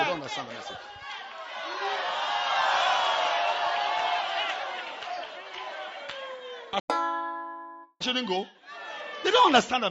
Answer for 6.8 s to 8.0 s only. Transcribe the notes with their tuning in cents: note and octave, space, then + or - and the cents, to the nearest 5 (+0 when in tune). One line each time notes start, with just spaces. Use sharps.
C#4 +25 E4 +30